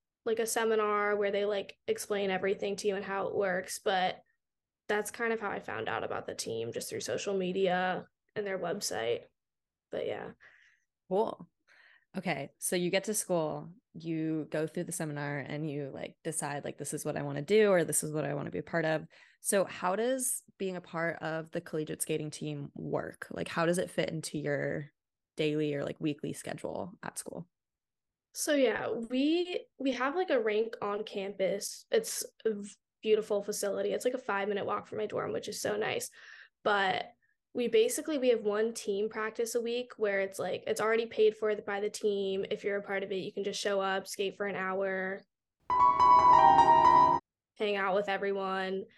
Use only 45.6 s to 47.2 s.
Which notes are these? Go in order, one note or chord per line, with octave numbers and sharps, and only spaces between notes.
B5
C#6
B5
B5
A#5
G5
A#5
B5